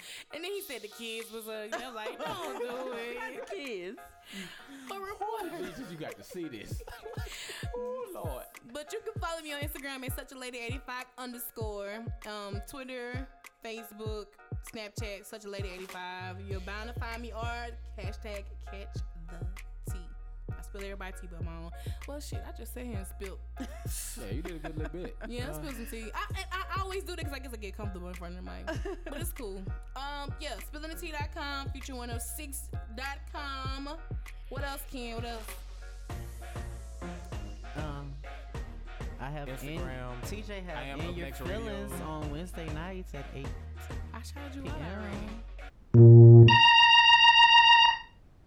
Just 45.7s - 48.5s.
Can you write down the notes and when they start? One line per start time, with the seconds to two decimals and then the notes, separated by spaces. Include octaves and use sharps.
45.94 A#2
46.48 A#5